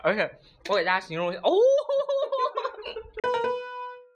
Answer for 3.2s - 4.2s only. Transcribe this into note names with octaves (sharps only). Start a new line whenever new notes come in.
B4
A#4
B4